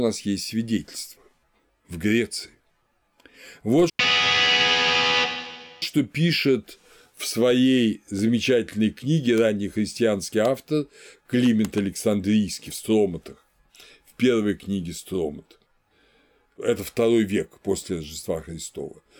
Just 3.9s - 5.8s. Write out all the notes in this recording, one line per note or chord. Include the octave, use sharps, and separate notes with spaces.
B3 G#4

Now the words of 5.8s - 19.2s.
что пишет в своей замечательной книге ранний христианский автор Климент Александрийский в Строматах, в первой книге Стромат. это второй век после Рождества Христова,